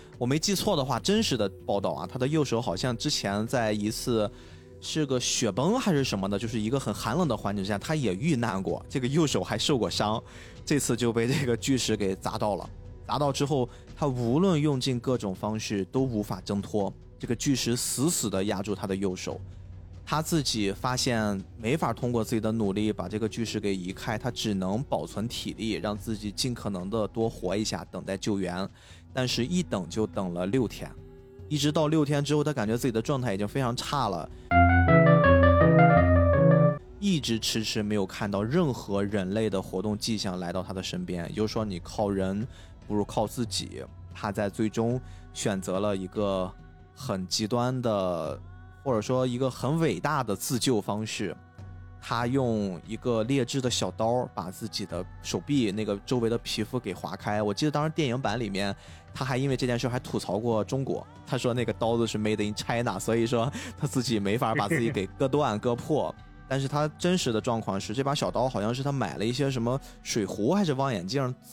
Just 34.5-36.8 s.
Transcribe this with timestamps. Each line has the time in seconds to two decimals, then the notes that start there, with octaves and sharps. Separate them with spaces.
34.51 F2 F5
34.69 F#5
34.87 C#3 E3 E5
35.06 D5
35.24 F2 C#5
35.43 D5
35.61 C#3 E3 D#5
35.79 F5
35.90 D5
35.96 F2 D#5
36.16 D5
36.33 C#3 E3 C#5
36.51 D5